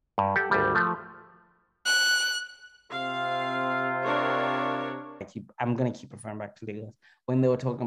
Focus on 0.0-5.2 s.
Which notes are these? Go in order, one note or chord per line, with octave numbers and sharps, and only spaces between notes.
G2
G4 A4 F#5
G#1 D2 G3
F3 A3
F#6
C3 C4 F4 F5
D4 A#4 C#5